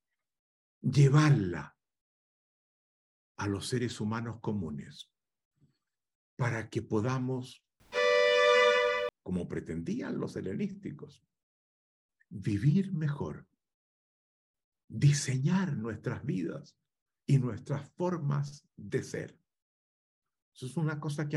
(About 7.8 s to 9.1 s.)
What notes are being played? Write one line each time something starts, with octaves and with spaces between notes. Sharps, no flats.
B4 D5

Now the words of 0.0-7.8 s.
llevarla a los seres humanos comunes para que podamos,